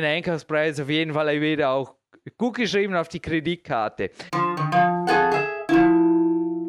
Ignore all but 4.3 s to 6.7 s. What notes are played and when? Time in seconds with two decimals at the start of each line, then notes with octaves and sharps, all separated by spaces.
4.33 F3
4.57 D#3
4.72 F3
5.07 F2 G#4 A4 F#5
5.32 G#4 E5
5.69 F3 E4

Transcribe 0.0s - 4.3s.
Einkaufspreis auf jeden Fall wieder auch gut geschrieben auf die Kreditkarte.